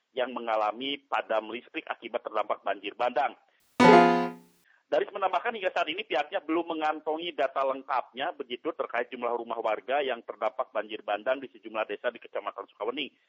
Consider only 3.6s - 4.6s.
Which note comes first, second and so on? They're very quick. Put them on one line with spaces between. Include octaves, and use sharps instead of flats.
B3 F3 G#4 F4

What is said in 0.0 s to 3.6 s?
yang mengalami padam listrik akibat terdampak banjir bandang.